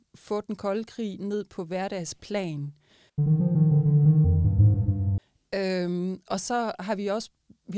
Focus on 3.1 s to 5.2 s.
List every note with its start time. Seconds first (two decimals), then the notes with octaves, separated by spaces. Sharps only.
3.18 D3
3.26 D#3
3.40 F3
3.55 D#3
3.71 D3
3.85 D3
4.05 D#3
4.24 F2
4.44 G2
4.58 G#2
4.74 G2
4.88 G2